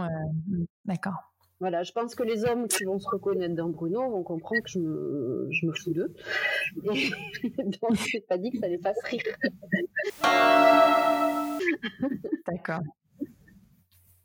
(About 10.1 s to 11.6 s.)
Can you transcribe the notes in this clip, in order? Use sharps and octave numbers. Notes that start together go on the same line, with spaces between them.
F#3 A#3 D4 E5